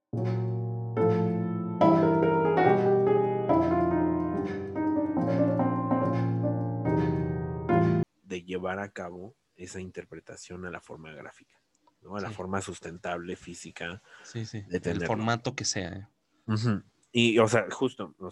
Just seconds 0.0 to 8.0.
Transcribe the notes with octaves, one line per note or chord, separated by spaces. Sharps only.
A#2 F#3
A2 F3 A4
G2 E3 G3 E4
A#4
A#4
G#4
F#4
B2 G3 G4
G4
G#4
F2 D3 F3 E4
F4
D#4
G2 D3 G3
D#4
D4
F3 C4
A#2
C#4
D4
C#4
C4
C4
A#2 F3 C#4
D4
E2 C3 D#3 F#3 D#4
A2 E3 G3 F4